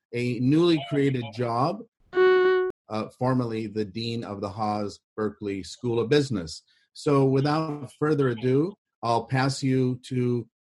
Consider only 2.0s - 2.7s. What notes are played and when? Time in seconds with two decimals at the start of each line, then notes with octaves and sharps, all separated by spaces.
2.15 F#4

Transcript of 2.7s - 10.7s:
uh, formerly the Dean of the Haas Berkeley School of Business. So, without further ado, I'll pass you to